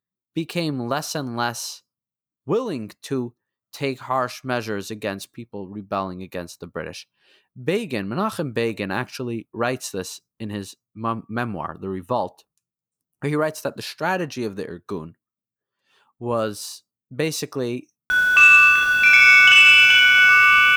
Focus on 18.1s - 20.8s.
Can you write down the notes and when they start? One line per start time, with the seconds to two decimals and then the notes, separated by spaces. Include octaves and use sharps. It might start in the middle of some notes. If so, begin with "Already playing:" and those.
Already playing: F#6
18.36 D6 E7
18.76 F#6
19.03 D7
19.13 F#6 C#7
19.47 F#7
19.52 F#6 E7
19.90 F#6 F#7
20.29 D6